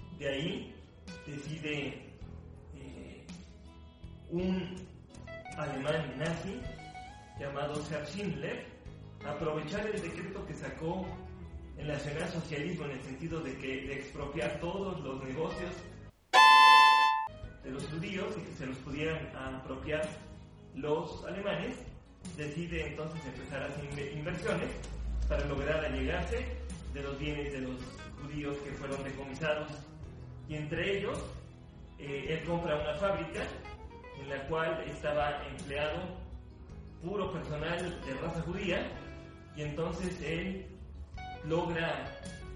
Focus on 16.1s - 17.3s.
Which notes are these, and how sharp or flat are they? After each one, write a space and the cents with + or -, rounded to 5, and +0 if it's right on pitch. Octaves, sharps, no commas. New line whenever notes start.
A5 +0 C6 -35